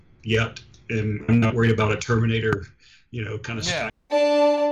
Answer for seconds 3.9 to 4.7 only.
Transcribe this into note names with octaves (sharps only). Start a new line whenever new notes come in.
D4 D5 A5